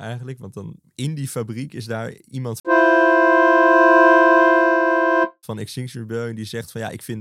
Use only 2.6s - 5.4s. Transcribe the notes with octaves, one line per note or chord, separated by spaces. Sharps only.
E4 F4 C5